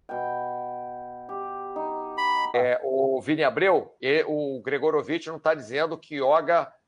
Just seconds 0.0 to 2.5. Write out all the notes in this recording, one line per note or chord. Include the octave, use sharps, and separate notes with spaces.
B2 G5
G4
D#4
B5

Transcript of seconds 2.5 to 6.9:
É, o Vini Abreu, e, o Gregorovitch não está dizendo que yoga